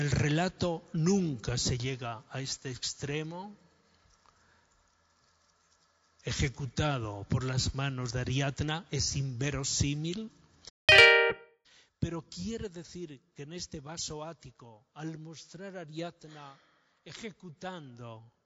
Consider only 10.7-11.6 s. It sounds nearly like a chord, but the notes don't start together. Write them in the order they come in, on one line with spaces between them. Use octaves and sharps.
D#5 G4 D5 A#4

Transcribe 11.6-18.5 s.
pero quiere decir que en este vaso ático, al mostrar a Ariadna ejecutando,